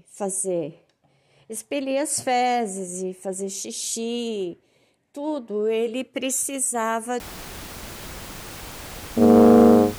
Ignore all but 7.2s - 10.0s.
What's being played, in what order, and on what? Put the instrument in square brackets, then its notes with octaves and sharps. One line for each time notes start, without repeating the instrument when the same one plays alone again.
[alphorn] G#2 [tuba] A#3